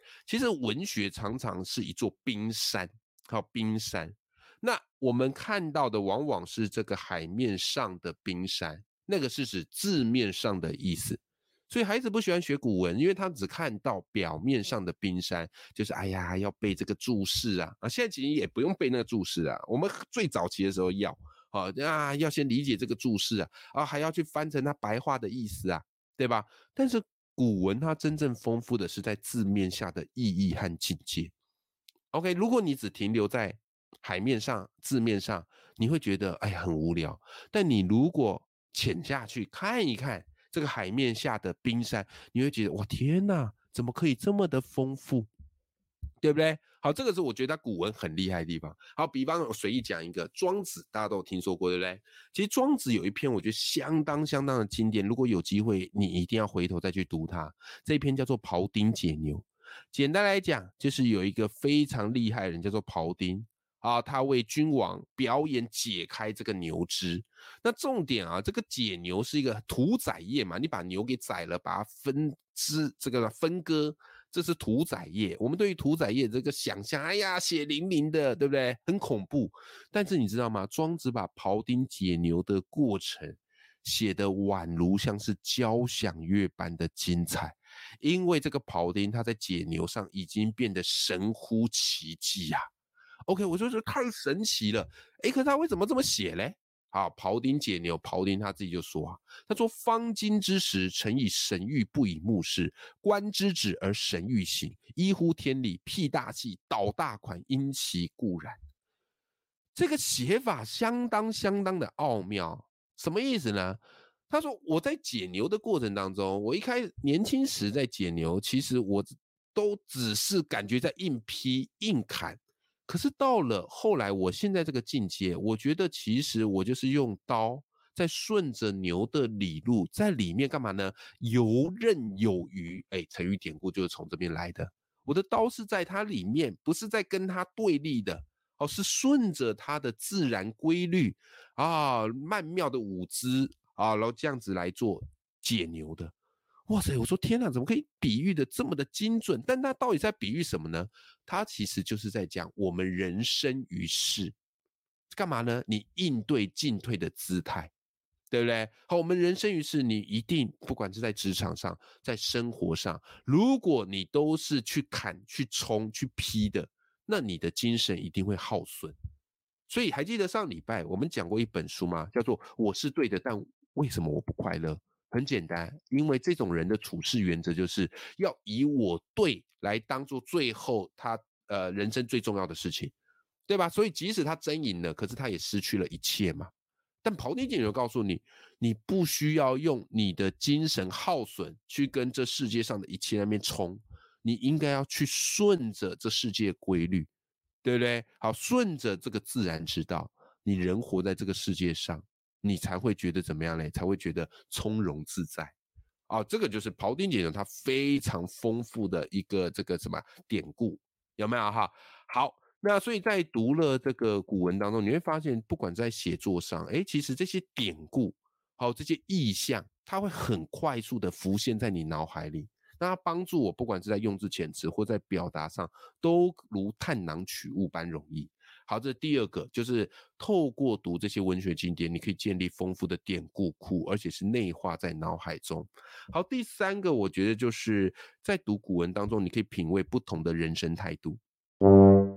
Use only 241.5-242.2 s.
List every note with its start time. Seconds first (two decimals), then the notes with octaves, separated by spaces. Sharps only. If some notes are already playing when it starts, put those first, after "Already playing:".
241.61 G2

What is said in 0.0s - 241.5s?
其实文学常常是一座冰山。靠冰山，那我们看到的往往是这个海面上的冰山，那个是指字面上的意思。所以孩子不喜欢学古文，因为他只看到表面上的冰山，就是哎呀要背这个注释啊啊！现在其实也不用背那个注释啊，我们最早期的时候要啊啊要先理解这个注释啊啊还要去翻成它白话的意思啊，对吧？但是古文它真正丰富的是在字面下的意义和境界。OK，如果你只停留在 海面上、字面上，你会觉得哎呀很无聊。但你如果潜下去看一看这个海面下的冰山，你会觉得哇天哪，怎么可以这么的丰富，对不对？好，这个是我觉得古文很厉害的地方。好，比方我随意讲一个《庄子》，大家都有听说过，对不对？其实《庄子》有一篇我觉得相当相当的经典，如果有机会，你一定要回头再去读它。这一篇叫做《庖丁解牛》。简单来讲，就是有一个非常厉害的人，叫做庖丁啊，他为君王表演解开这个牛脂。那重点啊，这个解牛是一个屠宰业嘛，你把牛给宰了，把它分支，这个分割，这是屠宰业。我们对于屠宰业这个想象，哎呀，血淋淋的，对不对？很恐怖。但是你知道吗？庄子把庖丁解牛的过程写得宛如像是交响乐般的精彩。因为这个庖丁他在解牛上已经变得神乎其技呀。OK，我说这太神奇了。哎，可是他为什么这么写嘞？好，庖丁解牛，庖丁他自己就说啊，他说：“方今之时，臣以神谕不以目视，观之止而神欲醒，依乎天理，辟大器，导大款，因其固然。”这个写法相当相当的奥妙，什么意思呢？他说：“我在解牛的过程当中，我一开年轻时在解牛，其实我都只是感觉在硬劈硬砍。可是到了后来，我现在这个境界，我觉得其实我就是用刀在顺着牛的理路，在里面干嘛呢？游刃有余。哎，成语典故就是从这边来的。我的刀是在它里面，不是在跟它对立的。哦，是顺着它的自然规律啊，曼妙的舞姿啊，然后这样子来做解牛的。哇塞！我说天哪，怎么可以比喻的这么的精准？但他到底在比喻什么呢？他其实就是在讲我们人生于世干嘛呢？你应对进退的姿态，对不对？好，我们人生于世，你一定不管是在职场上，在生活上，如果你都是去砍、去冲、去劈的，那你的精神一定会耗损。所以还记得上礼拜我们讲过一本书吗？叫做《我是对的，但为什么我不快乐》。很简单，因为这种人的处事原则就是要以我对来当做最后他呃人生最重要的事情，对吧？所以即使他真赢了，可是他也失去了一切嘛。但庖丁解牛告诉你，你不需要用你的精神耗损去跟这世界上的一切那边冲，你应该要去顺着这世界规律，对不对？好，顺着这个自然之道，你人活在这个世界上。你才会觉得怎么样嘞？才会觉得从容自在啊！这个就是庖丁解牛它非常丰富的一个这个什么典故，有没有哈？好，那所以在读了这个古文当中，你会发现，不管在写作上，哎，其实这些典故，好这些意象，它会很快速的浮现在你脑海里，那它帮助我，不管是在用字遣词或在表达上，都如探囊取物般容易。好，这第二个就是透过读这些文学经典，你可以建立丰富的典故库，而且是内化在脑海中。好，第三个我觉得就是在读古文当中，你可以品味不同的人生态度。